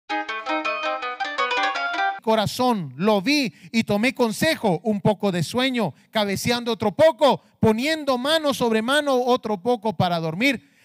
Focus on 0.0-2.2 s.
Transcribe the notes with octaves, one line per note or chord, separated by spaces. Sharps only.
D#4 G#4
A3
C4 D#4
A3 D#5
C4 D#4
B3
G4
D4
B3 C#5
B4
D4 G4
C#5
C#4 F5
E4
G4